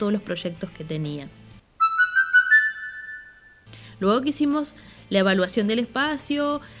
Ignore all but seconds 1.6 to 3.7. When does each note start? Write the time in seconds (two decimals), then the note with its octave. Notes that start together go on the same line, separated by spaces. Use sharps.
1.81 E6
1.98 F#6
2.16 G6
2.33 F#6
2.51 A6